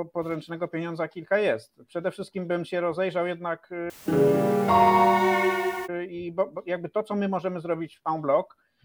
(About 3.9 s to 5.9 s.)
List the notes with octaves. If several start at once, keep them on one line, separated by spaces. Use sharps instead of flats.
A#2 C#3 E3 G3
F#4 F5 A#5 C#6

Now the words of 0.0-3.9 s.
podręcznego pieniądza kilka jest. Przede wszystkim bym się rozejrzał jednak